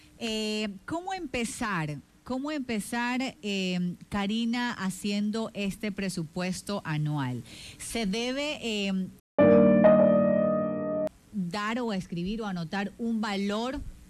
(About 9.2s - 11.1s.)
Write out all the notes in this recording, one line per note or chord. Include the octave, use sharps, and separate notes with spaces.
G2 D#3 A#3 D5
D#5
D5